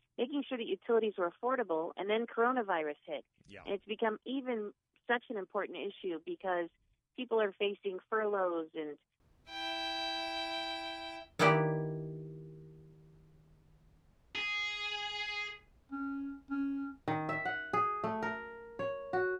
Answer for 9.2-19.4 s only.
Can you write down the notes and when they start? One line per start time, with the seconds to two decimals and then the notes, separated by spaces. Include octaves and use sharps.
9.51 E4 G5
11.39 D#3 A#3 B3 E4 G4 D5
14.35 G#4
15.92 C#4
16.51 C#4
17.08 D#3
17.29 E5
17.45 F#5
17.73 G#4
18.04 A3
18.23 A#4
18.79 C#5
19.13 F#4